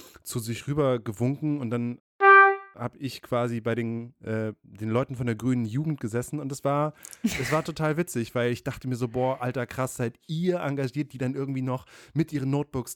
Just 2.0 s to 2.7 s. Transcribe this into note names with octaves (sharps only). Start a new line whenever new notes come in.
G4